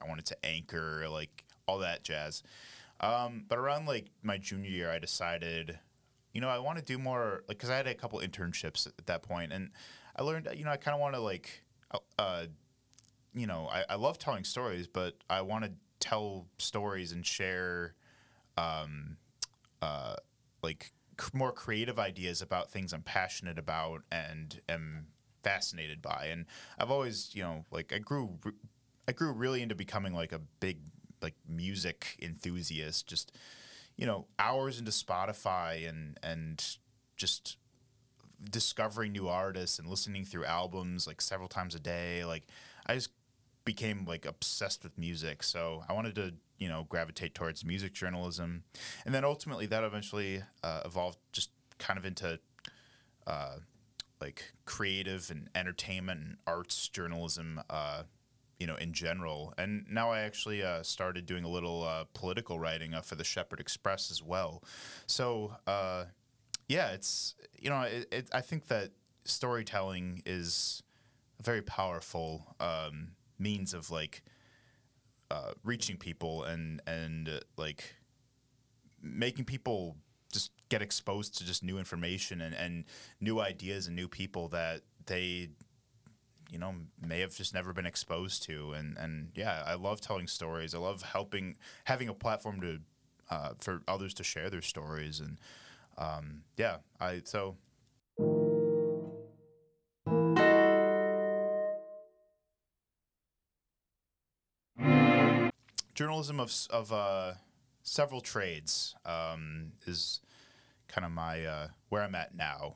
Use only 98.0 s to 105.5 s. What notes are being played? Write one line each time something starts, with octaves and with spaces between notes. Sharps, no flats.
A2 D#3 F3 A#4
E3 A#3
G3 F#4 A4 D#5 C6
A#2 D3 B3 C4 F4